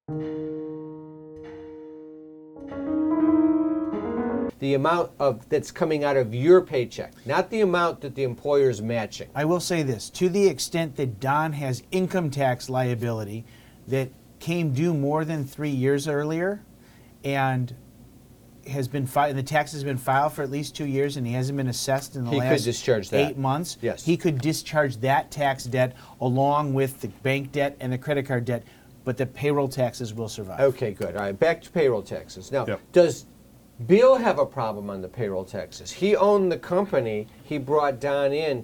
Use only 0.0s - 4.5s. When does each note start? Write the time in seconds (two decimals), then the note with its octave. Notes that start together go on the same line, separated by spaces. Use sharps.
0.08 D#3
2.56 C#4
2.71 C#4
2.86 D#4
3.11 E4
3.20 D#4
3.28 E4
3.93 G#3
4.05 A#3
4.17 B3
4.29 C#4